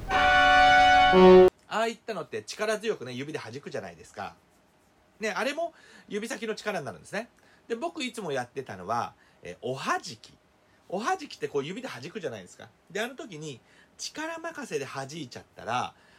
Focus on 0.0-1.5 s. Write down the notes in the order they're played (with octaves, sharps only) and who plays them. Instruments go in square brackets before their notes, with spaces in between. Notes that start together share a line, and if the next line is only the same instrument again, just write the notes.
[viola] C#4 D5 [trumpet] F#5
[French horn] F#3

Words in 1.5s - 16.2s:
ああいったのって力強くね、指で弾くじゃないですか。ね、あれも指先の力になるんですね。で、僕いつもやってたのは、えーおはじき。おはじきってこう指で弾くじゃないですか。で、あの時に力任せで弾いちゃったら、